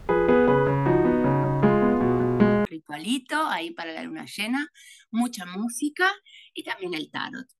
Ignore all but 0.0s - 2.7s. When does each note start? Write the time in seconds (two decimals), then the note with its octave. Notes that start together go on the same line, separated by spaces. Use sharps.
0.09 F3 G#4 B4
0.28 B3 G#4 B4
0.48 C#3 G#4 B4
0.67 C#3
0.86 F3 D#4 F#4
1.05 B3
1.24 C#3
1.44 C#3
1.62 G#3 F4 G#4
1.82 B3
2.01 B2
2.20 B2
2.40 G#3